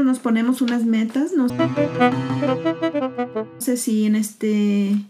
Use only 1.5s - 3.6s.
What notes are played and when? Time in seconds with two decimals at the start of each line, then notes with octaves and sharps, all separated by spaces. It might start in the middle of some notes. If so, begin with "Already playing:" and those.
Already playing: B2
1.59 C3 E4
1.76 E3 D4
1.95 E3
2.00 B3
2.12 C3
2.30 C3
2.42 D4
2.47 E3 C4
2.65 E4
2.82 E4
2.94 D4
3.00 C4
3.18 B3
3.35 A3